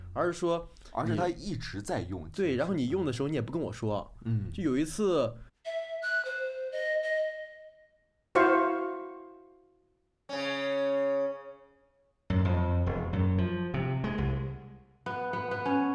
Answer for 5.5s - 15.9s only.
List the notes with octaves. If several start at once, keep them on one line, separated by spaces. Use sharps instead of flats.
E5
F#6
C5
D#5
D#5
E4 F#4 C5 F5 C#6
C#3 C#4
F#2
F2
E1
F#2
F3
C3
G#3
C2
B3
B3
B3
C#4